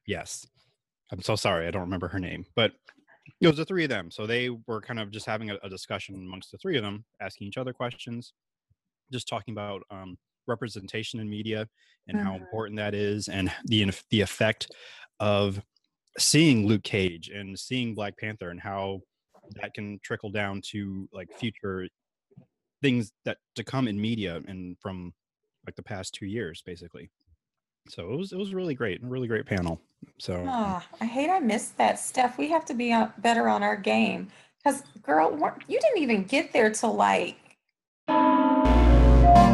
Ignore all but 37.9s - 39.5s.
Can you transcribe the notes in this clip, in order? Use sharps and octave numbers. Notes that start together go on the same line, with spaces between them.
C4 C#4 D#4 D#5 A5 B5
A#1 B3 F4 A4
B2 D3 C#4 C#5
F5
G3 A#3 C6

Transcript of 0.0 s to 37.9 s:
Yes, I'm so sorry, I don't remember her name, but it was the three of them. So they were kind of just having a, a discussion amongst the three of them, asking each other questions, just talking about um, representation in media and how Mhm. important that is, and the the effect of seeing Luke Cage and seeing Black Panther and how that can trickle down to like future things that to come in media and from like the past two years basically so it was it was really great a really great panel so Ah, I hate I missed that, Steph. We have to be uh, better on our game. Because, girl, you didn't even get there till like